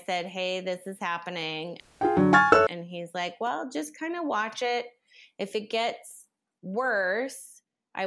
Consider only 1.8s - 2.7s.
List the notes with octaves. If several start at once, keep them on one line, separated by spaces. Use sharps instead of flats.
F4 G#4 G5
D3 F#3
G#5 C#6 F6 G#6 A6
A4 C#5 E5 E6 F#6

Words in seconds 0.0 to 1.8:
said, "Hey, this is happening."